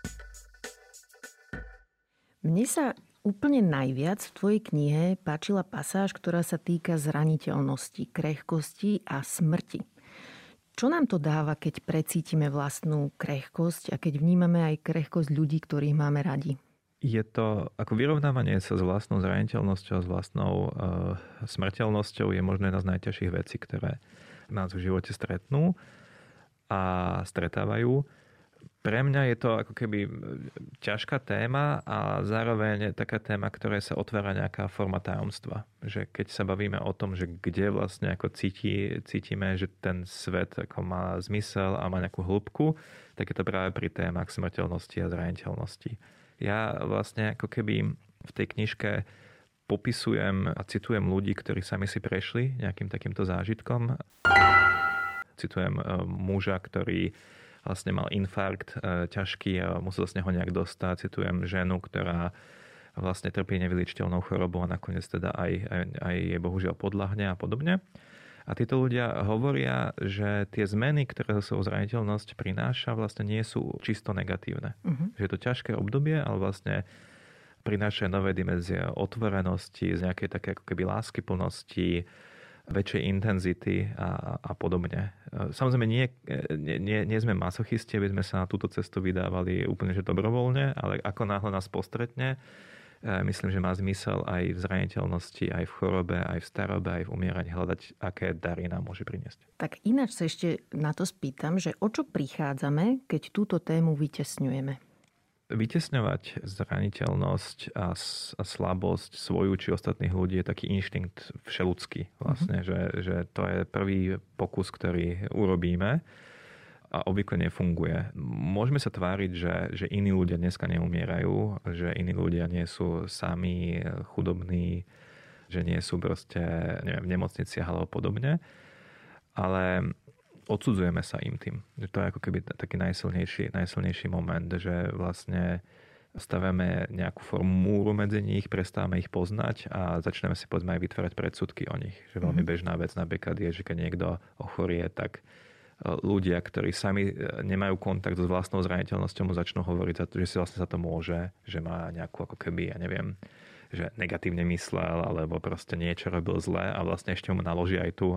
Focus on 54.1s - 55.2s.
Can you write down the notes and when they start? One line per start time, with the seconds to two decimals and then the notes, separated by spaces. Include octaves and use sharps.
54.25 F6
54.30 G5
54.36 B6
54.41 E6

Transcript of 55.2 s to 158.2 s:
Citujem e, muža, ktorý vlastne mal infarkt e, ťažký a musel z neho nejak dostať. Citujem ženu, ktorá vlastne trpí nevyličiteľnou chorobou a nakoniec teda aj, aj, aj je bohužiaľ podľahne a podobne. A títo ľudia hovoria, že tie zmeny, ktoré za svojou zraniteľnosť prináša, vlastne nie sú čisto negatívne. Uh-huh. Že je to ťažké obdobie, ale vlastne prinášajú nové dimenzie otvorenosti, z nejakej také ako keby láskyplnosti, väčšej intenzity a, a podobne. Samozrejme, nie, nie, nie sme masochisti, aby sme sa na túto cestu vydávali úplne že dobrovoľne, ale ako náhle nás postretne, e, myslím, že má zmysel aj v zraniteľnosti, aj v chorobe, aj v starobe, aj v umieraní hľadať, aké dary nám môže priniesť. Tak ináč sa ešte na to spýtam, že o čo prichádzame, keď túto tému vytesňujeme? Vytesňovať zraniteľnosť a, a slabosť svoju či ostatných ľudí je taký inštinkt všeludský vlastne, mm-hmm. že, že to je prvý pokus, ktorý urobíme a obvykle nefunguje. Môžeme sa tváriť, že, že iní ľudia dneska neumierajú, že iní ľudia nie sú sami chudobní, že nie sú proste neviem, v nemocniciach alebo podobne. Ale odsudzujeme sa im tým. Že to je ako keby taký najsilnejší, najsilnejší moment, že vlastne stavíme nejakú formu múru medzi nich, prestávame ich poznať a začneme si povedzme aj vytvárať predsudky o nich. Že veľmi mhm. bežná vec napríklad je, že keď niekto ochorie, tak e, ľudia, ktorí sami e, nemajú kontakt s vlastnou zraniteľnosťou, mu začnú hovoriť, že si vlastne sa to môže, že má nejakú ako keby, ja neviem, že negatívne myslel alebo proste niečo robil zle a vlastne ešte mu naloží aj tú